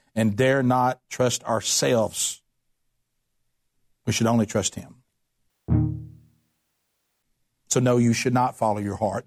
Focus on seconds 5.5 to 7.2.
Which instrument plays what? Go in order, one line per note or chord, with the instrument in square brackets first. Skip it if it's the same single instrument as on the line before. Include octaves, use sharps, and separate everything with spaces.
[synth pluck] E2 A#2 D#3